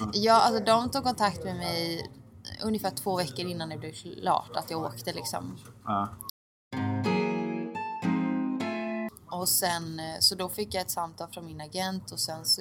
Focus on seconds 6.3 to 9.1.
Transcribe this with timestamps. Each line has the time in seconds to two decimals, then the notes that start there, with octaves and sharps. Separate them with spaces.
6.72 G#2 C3
7.04 E3 F#3 A#3 E4 G#4
7.75 A5
8.02 F3 G#3 C4 D#4
8.60 A3 F4 E5 G#5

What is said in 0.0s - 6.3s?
och- ja, alltså de tog kontakt med mig ungefär två veckor innan det blev klart att jag åkte liksom. Ja.